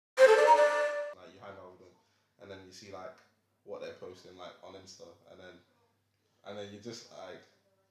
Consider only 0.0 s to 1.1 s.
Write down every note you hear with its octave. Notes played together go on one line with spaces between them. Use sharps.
C5
A4
D5
A#5
D5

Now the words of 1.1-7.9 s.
Like you hang out with them, and then you see like what they're posting like on Insta, and then and then you just like,